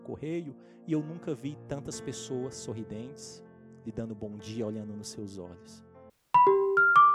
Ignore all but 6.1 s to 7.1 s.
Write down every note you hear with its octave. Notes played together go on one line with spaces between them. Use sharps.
B5
G4
F6
D6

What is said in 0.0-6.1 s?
correio, e eu nunca vi tantas pessoas sorridentes, lhe dando bom dia, olhando nos seus olhos.